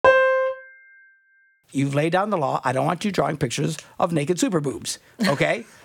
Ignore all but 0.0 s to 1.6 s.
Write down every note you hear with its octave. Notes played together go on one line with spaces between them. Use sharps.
C5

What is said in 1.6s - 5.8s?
You've laid down the law. I don't want you drawing pictures of naked super boobs. Okay?